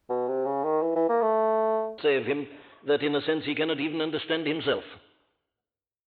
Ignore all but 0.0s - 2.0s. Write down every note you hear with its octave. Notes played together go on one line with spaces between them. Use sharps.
B2
C3
C#3
D#3
E3
E3
A#3
A3